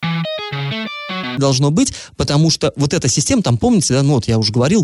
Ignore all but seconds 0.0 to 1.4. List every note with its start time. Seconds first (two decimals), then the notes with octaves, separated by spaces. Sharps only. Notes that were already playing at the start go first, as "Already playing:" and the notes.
0.04 E3
0.25 D#5
0.39 G#4
0.52 C#3
0.72 A3
0.87 D5
1.10 F#3
1.24 B2